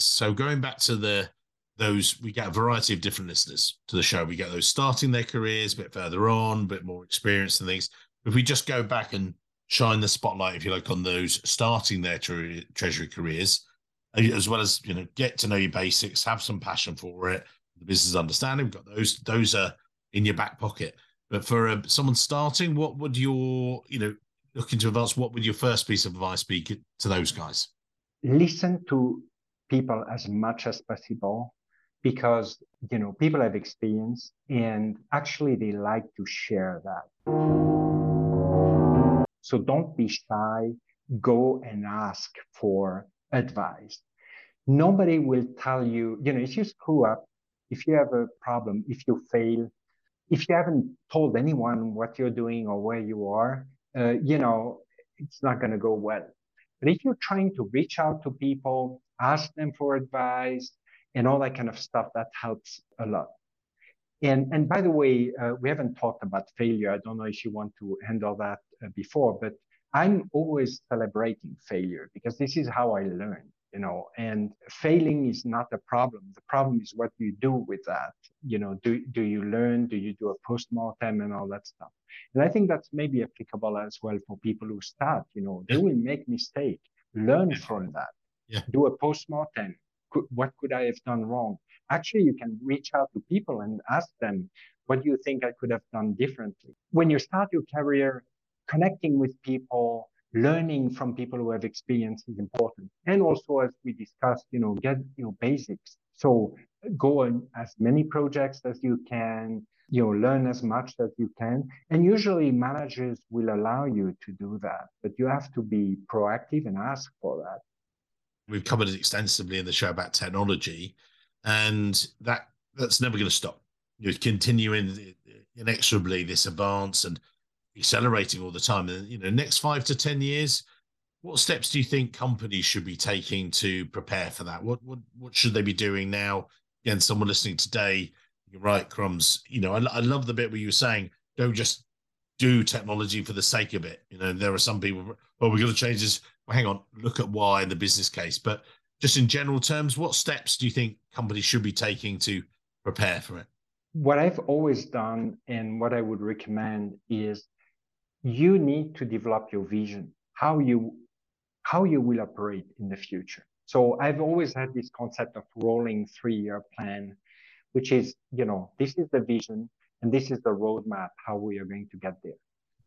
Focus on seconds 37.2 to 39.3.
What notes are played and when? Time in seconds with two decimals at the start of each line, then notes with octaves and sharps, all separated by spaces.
37.27 D#3 D#4 F4
37.48 G#1
37.69 D#3
37.89 G#1
38.10 G#1
38.32 F#2
38.52 D#3 E4 F#4
38.73 E2
38.94 C3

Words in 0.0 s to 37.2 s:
So going back to the those we get a variety of different listeners to the show. We get those starting their careers a bit further on, a bit more experience and things. If we just go back and shine the spotlight, if you like, on those starting their tre- treasury careers, as well as you know, get to know your basics, have some passion for it, the business understanding. We've got those; those are in your back pocket. But for uh, someone starting, what would your you know looking to advance? What would your first piece of advice be to those guys? Listen to people as much as possible because you know people have experience and actually they like to share that